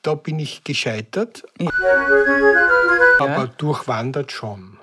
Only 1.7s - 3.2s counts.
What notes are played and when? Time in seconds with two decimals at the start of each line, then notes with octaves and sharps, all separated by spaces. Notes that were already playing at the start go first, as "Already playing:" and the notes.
Already playing: F#6
1.79 F#4 A#4 C#5
1.94 C#4
2.08 G#4 C#5
2.16 F#6
2.24 C#4 G#6
2.39 G#4 C#5
2.53 F4 F#6
2.68 B4 F6
2.83 F4 G#6
2.98 B4 F#6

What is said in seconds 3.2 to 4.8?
aber durchwandert schon.